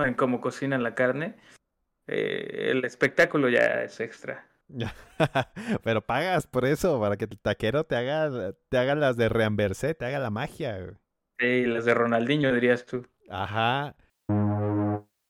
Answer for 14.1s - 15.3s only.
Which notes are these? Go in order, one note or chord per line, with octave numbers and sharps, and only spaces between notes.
G#2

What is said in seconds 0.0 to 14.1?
En cómo cocinan la carne, eh, el espectáculo ya es extra. Pero pagas por eso, para que el taquero te haga, te haga las de Reambercé, te haga la magia. Sí, las de Ronaldinho, dirías tú. Ajá.